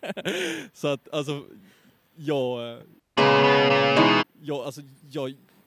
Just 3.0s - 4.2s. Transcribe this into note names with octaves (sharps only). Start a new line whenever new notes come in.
A#2 C#3 G#3 B3
B2
A#2
B2 E3 G#3 B3 D#4